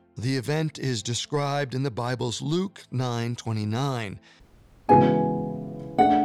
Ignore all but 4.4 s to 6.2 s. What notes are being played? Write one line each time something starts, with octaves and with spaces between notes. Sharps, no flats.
C#3 E3 G#3 B3 F#4 G#5
A3 D4 G#4 F#5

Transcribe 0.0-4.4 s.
The event is described in the Bible's Luke 9:29.